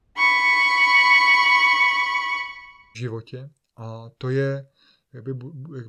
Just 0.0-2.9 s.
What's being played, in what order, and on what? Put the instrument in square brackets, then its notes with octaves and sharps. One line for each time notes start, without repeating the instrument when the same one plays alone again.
[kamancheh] B5 C#6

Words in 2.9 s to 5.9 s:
životě a to je, jak by, jak